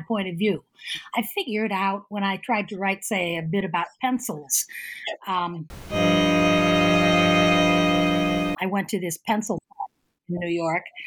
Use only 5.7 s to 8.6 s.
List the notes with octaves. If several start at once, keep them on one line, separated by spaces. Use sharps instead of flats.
G2 F3 D#5